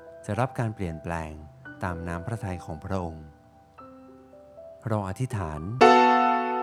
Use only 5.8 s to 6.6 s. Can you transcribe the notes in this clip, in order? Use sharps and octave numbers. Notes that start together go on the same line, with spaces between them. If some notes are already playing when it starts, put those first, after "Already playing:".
B3 F#4 A4 F5 F#5 A5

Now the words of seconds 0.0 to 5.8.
จะรับการเปลี่ยนแปลงตามน้ำพระทัยของพระองค์เราอธิษฐาน